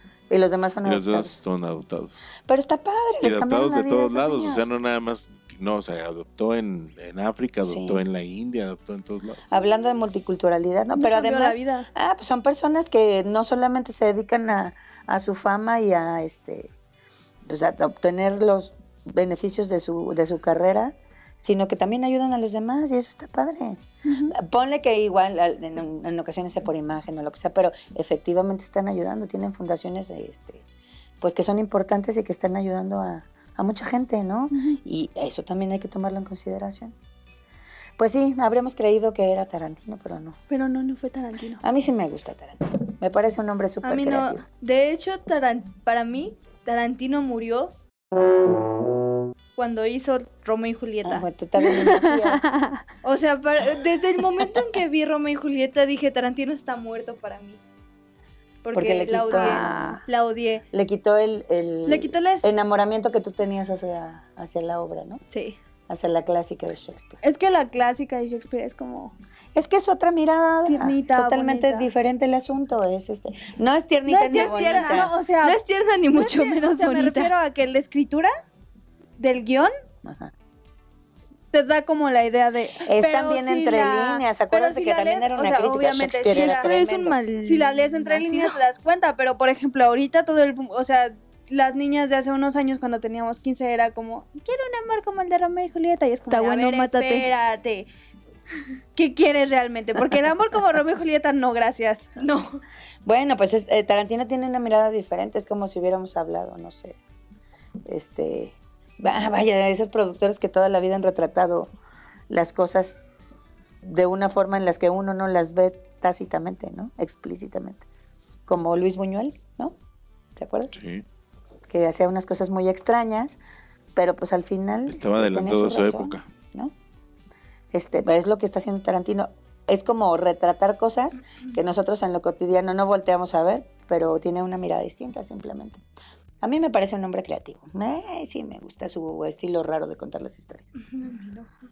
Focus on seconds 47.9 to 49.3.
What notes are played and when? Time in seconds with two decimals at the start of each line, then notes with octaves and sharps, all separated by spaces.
48.12 F#3
48.47 A2
48.82 B2